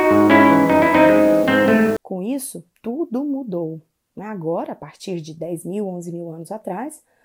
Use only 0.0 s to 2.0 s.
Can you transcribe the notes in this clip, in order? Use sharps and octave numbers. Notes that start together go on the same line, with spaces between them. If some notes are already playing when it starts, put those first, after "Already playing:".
Already playing: D#4 F#4
G#2
G#3 C#4 E4
E3
F#2 D#4
E4
F#2
C4 D#4
G#3
E3
G#2 C4
G#2 A3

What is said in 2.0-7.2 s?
Com isso, tudo mudou. Né? Agora, a partir de 10 mil, 11 mil anos atrás,